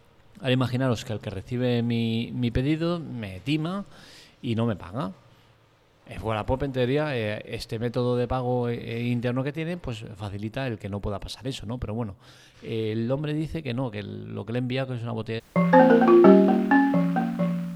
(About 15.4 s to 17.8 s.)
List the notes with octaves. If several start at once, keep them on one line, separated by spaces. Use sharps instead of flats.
F3
C4 C5
A#3
A#3 A#4
A#3
F4
G3 C#4 G4
A#3
C#4
F3
A#3
F3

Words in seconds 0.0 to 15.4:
Ahora imaginaros que el que recibe mi, mi pedido me tima y no me paga Pop en teoría, eh, este método de pago eh, interno que tiene, pues facilita el que no pueda pasar eso, ¿no? Pero bueno, el hombre dice que no, que lo que le he enviado, que es una botella